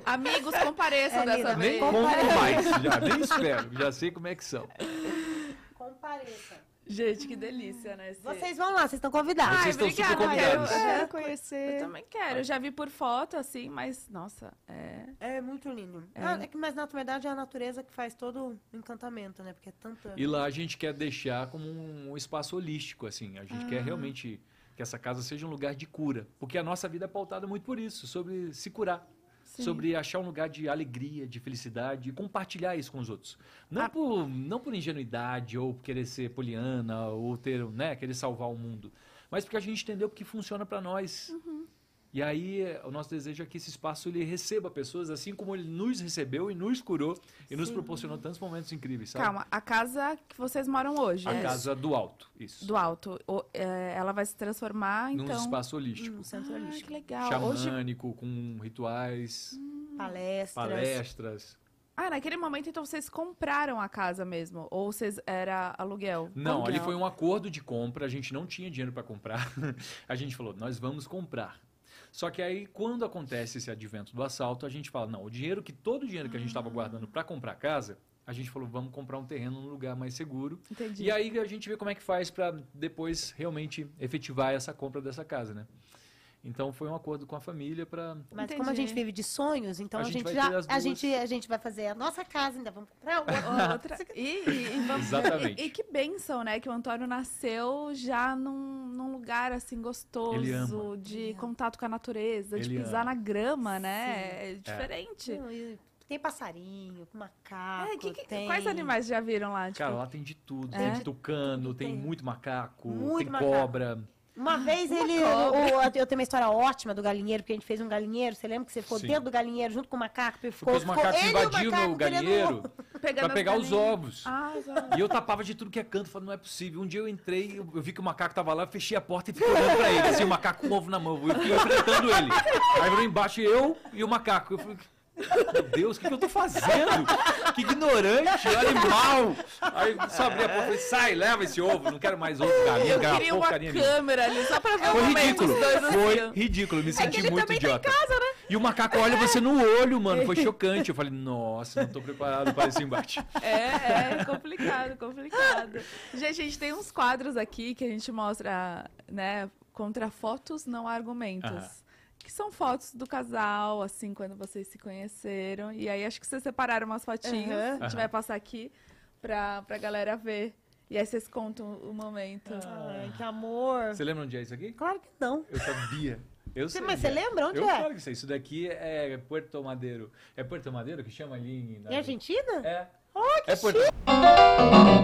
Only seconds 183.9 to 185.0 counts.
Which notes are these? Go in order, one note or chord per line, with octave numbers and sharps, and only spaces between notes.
C4 C#4 C5
D4 F4
G4 B4 F5 G5
D#2 B3
E3 F#3 G#3 B3 C#4 F#4
F#2 B2 G3 B5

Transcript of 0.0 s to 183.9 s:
Amigos, compareçam É, dessa vez. Nem conto mais, já, nem espero, já sei como é que são. Compareça. Gente, que delícia, né? esse- Vocês vão lá, vocês estão convidados. Vocês estão super obrigada, convidados. Eu, Eu é, quero conhecer. eu também quero. Eu já vi por foto, assim, mas, nossa, é... É muito lindo. Ah, É. que, mas na verdade é a natureza que faz todo o encantamento, né? Porque é tanta. E lá a gente quer deixar como um espaço holístico, assim. A gente Ah. quer realmente que essa casa seja um lugar de cura. Porque a nossa vida é pautada muito por isso, sobre se curar. Sim. sobre achar um lugar de alegria, de felicidade e compartilhar isso com os outros. Não, Ah. por, não por ingenuidade ou por querer ser poliana ou ter, né, querer salvar o mundo, mas porque a gente entendeu que funciona para nós. Uhum. E aí, o nosso desejo é que esse espaço ele receba pessoas assim como ele nos recebeu e nos curou e nos proporcionou tantos momentos incríveis, sabe? Calma, a casa que vocês moram hoje, A é casa do alto, isso. do alto, o- é, ela vai se transformar, Num então... espaço holístico. No centro Ah, holístico. que legal. Hoje... Xamânico, com rituais, Palestras. palestras. Ah, naquele momento, então, vocês compraram a casa mesmo? Ou vocês era aluguel? Não, que ali é? foi um acordo de compra, a gente não tinha dinheiro para comprar. a gente falou, nós vamos comprar. Só que aí, quando acontece esse advento do assalto, a gente fala, não, o dinheiro que todo o dinheiro que a gente estava guardando para comprar a casa, a gente falou, vamos comprar um terreno num lugar mais seguro. Entendi. E aí a gente vê como é que faz para depois realmente efetivar essa compra dessa casa, né? Então foi um acordo com a família para Mas Entendi. como a gente vive de sonhos, então A a, gente gente, vai já ter as a duas. gente a gente vai fazer a nossa casa, ainda vamos comprar outra. Outra. E, e- vamos- Exatamente. E, e que benção, né? Que o Antônio nasceu já num, num lugar assim gostoso, Ele ama. de contato com a natureza, de Ele pisar ama. na grama, né? É diferente. Não, e Tem passarinho, macaco, É, que- que- tem... Quais animais já viram lá? Tipo, Cara, lá tem de tudo. É? Tem tucano, tem Tem. muito macaco, Muito tem macaco. cobra. Uma vez ele. cobra. o- o- eu tenho uma história ótima do galinheiro, porque a gente fez um galinheiro. Você lembra que você ficou Sim. dentro do galinheiro junto com o macaco? e Porque os ficou macacos ele e o macaco o galinheiro pra pegar os ovos. Ah. E eu tapava de tudo que é canto, falando, não é possível. Um dia eu entrei, eu, eu vi que o macaco tava lá, eu fechei a porta e fiquei olhando pra ele, assim, o macaco com o ovo na mão. Eu fiquei enfrentando ele. Aí virou embaixo eu e o macaco. Eu falei, meu Deus, o que, que eu tô fazendo? Que ignorante, animal. Aí só abri a porta e falei, sai, leva esse ovo, não quero mais ovo, galinha, Eu queria uma câmera ali só pra ver o Foi momento ridículo, foi fio. ridículo, me É senti ele muito tá idiota. casa, né? E o macaco olha você no olho, mano, foi chocante. Eu falei, nossa, não tô preparado para esse embate. É, é complicado, complicado. Gente, a gente tem uns quadros aqui que a gente mostra, né, contra fotos, não argumentos. Aham. Que são fotos do casal, assim, quando vocês se conheceram. E aí acho que vocês separaram umas fotinhas. Aham. A gente vai passar aqui pra, pra galera ver. E aí vocês contam o momento. Ai, que amor. Você lembra onde é isso aqui? Claro que não. Eu sabia. Eu Você- sei. mas você lembra? Onde eu, é? Claro que sei. Isso daqui é Puerto Madeiro. É Puerto Madeiro que chama ali em... na- Em Argentina? É. Oh, que É Puerto chique.